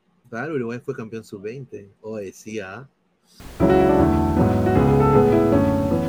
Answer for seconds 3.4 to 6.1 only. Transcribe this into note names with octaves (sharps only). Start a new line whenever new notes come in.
C#2 C#3 F#3 E4
F#4
E4
D4
E2 D3 A3 E4
G#2 F#3 B3
F#4
C#2 C#3 G#3 B3 G#4
G#4
A4
A2 G#3 B3 G#4
E4
F#2 D3 A3 C#4
E3 B3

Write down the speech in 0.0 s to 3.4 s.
claro, Uruguay fue campeón sub-20. O decía,